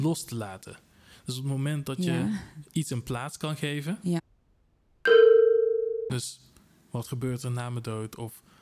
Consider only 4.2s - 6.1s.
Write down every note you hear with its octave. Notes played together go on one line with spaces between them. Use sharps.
A4 A#4 G6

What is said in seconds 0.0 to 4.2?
los te laten. Dus op het moment dat je ja. iets een plaats kan geven, Ja.